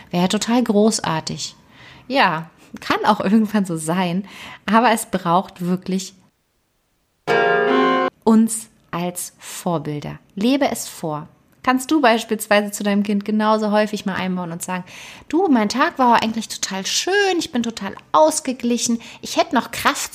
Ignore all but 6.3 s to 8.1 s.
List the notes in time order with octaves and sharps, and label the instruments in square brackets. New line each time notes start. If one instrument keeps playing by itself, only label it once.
[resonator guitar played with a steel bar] F3 G3 A#3 [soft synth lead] G#4
[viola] C4 F#4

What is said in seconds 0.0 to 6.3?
Wäre total großartig. Ja, kann auch irgendwann so sein, aber es braucht wirklich